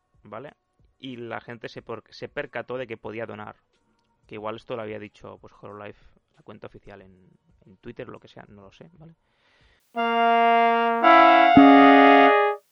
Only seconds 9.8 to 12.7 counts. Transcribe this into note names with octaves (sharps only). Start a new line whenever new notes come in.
A#3 F5
C#4 E4 F5 F#5
C#4 G#4 D5 D#5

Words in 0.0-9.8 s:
¿vale? Y la gente se, se percató de que podía donar. Que igual esto lo había dicho, pues, Life la cuenta oficial en, en Twitter lo que sea, no lo sé, ¿vale?